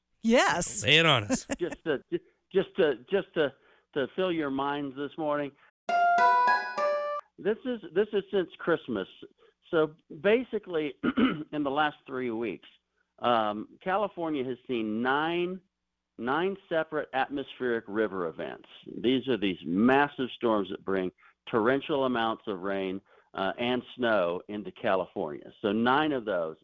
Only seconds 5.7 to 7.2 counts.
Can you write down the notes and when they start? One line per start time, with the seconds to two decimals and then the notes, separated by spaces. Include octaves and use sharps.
5.89 F5
6.18 B4
6.47 G#5
6.78 D5